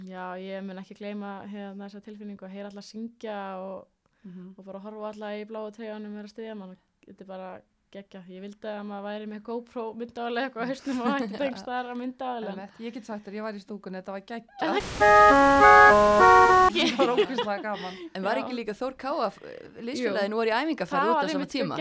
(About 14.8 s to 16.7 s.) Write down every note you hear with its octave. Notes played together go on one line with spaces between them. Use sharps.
G#4 D#5
C#4
G#4 C#5 F#5
G#3
F#4 A#4
F#4